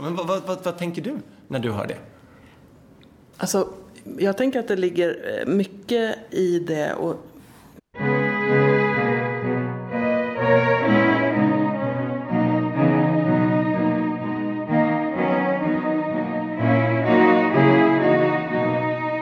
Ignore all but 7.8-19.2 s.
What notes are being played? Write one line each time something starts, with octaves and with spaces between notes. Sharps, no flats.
C#3 G#3 B3 G#4 B4
C#3 G#3 B3
B2 A#3
B2 F#3 B3
A#2 A#3 B4 D#5
B2 A#3 A#4 C#5
A#2 G#3 B3 C#4 E4
C#3 G#3 B3 D#4
B2 G#3 B3 C#4
B2 F#3 A#3 D#4
C#3 E3 B3 D#4
B2 F#3 B3
B2 F#3 A#3
B2 G#3 B3 D#4
D#3 A#3 D#4
D#3 F#3 B3 C#4
D#3 F#3 B3 D#4
B2 F#3 A#3
A#2 A#3 C#4 E4
A#2 F#3 A#3 D#4 F#4
C#3 F#3 A#3 E4 G#4
C#3 E3 A#3 D#4 F#4
B2 F#3 A#3 D#4